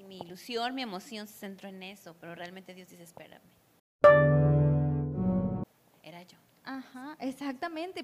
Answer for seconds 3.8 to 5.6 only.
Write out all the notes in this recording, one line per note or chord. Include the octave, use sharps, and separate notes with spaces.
E2 D3 D5
G1 A#2 F#3